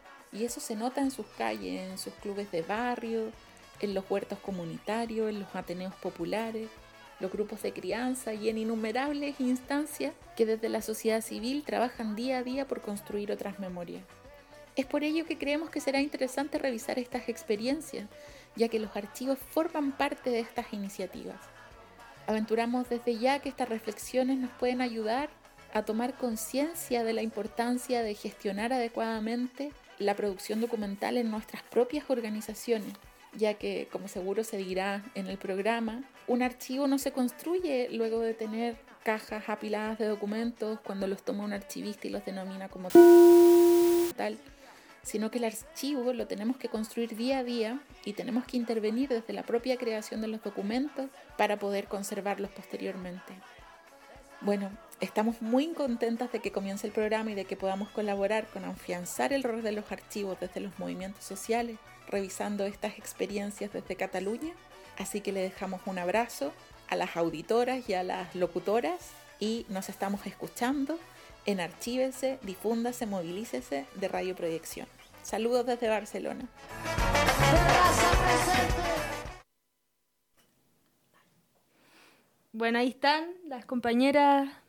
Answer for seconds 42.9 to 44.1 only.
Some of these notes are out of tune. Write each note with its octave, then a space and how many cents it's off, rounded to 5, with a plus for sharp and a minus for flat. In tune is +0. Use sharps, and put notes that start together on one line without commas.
F4 -20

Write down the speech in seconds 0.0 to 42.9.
y eso se nota en sus calles, en sus clubes de barrio, en los huertos comunitarios, en los ateneos populares, los grupos de crianza y en innumerables instancias que desde la sociedad civil trabajan día a día por construir otras memorias. Es por ello que creemos que será interesante revisar estas experiencias, ya que los archivos forman parte de estas iniciativas. Aventuramos desde ya que estas reflexiones nos pueden ayudar a tomar conciencia de la importancia de gestionar adecuadamente la producción documental en nuestras propias organizaciones, ya que, como seguro se dirá en el programa, un archivo no se construye luego de tener cajas apiladas de documentos cuando los toma un archivista y los denomina como